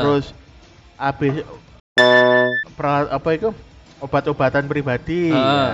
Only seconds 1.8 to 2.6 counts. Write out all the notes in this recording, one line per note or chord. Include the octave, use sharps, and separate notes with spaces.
B2 A6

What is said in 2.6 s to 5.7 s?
apa itu? Obat-obatan pribadi. Heeh.